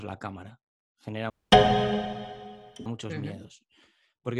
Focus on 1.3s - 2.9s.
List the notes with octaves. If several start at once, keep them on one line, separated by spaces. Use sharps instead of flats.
G#3 G#4 C5 F#5 G#5